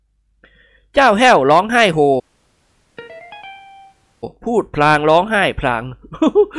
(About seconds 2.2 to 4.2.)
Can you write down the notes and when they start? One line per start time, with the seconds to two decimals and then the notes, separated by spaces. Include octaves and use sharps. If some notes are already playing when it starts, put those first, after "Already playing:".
2.99 A#4
3.10 E5
3.21 F5
3.32 G#5
3.43 G5